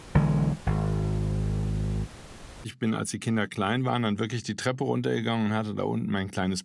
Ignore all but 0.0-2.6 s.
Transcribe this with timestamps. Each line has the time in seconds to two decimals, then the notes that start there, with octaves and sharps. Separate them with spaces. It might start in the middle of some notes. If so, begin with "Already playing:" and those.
0.15 B1 D3 E3 G#3
0.66 G#1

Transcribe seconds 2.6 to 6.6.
ich bin, als die Kinder klein waren, dann wirklich die Treppe runtergegangen und hatte da unten mein kleines